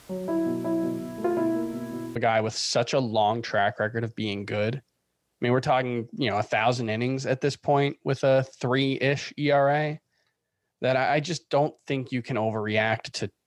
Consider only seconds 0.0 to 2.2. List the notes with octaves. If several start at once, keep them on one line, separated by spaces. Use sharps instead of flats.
F#3
F#3 E4
B2
F#3 E4
B2
B2
A3
F4
B2 E4
A#3
B2
B2